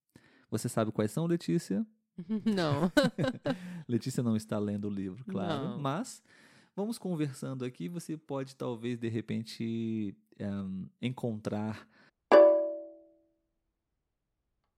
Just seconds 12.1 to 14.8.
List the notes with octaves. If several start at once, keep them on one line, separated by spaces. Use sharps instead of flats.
E4 F#4 D5